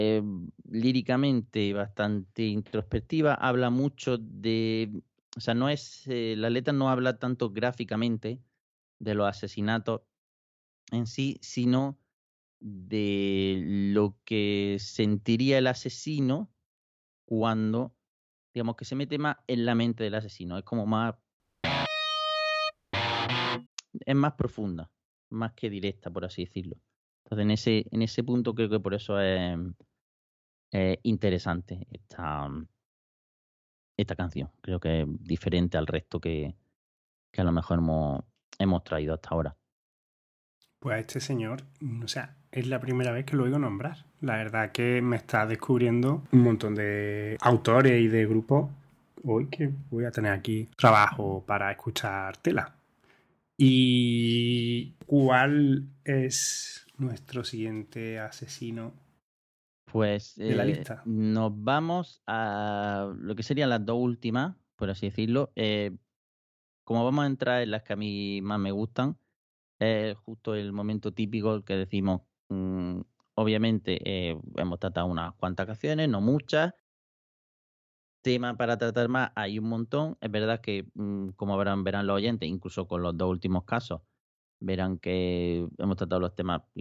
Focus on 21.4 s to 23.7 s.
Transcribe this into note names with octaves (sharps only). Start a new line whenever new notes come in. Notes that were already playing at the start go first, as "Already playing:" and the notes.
E2 C#3
D#5
G2 A#2
B2 F3